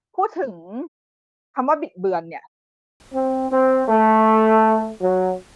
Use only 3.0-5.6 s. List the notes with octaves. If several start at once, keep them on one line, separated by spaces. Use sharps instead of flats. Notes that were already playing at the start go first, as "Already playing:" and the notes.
C4
C4
A3
F#3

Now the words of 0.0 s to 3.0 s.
พูดถึงคำว่าบิดเบือนเนี่ย